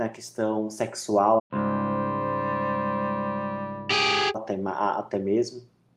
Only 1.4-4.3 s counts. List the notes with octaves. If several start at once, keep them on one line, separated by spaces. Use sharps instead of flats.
C#2 G#2 G3 C5
G4 G#4